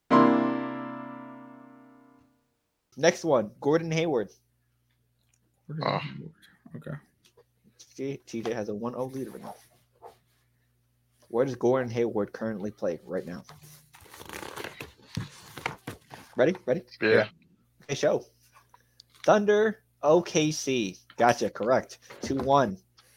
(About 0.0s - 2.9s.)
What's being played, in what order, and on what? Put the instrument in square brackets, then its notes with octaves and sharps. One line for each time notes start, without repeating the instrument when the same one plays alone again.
[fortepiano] C3 A#3 D4 E4 C6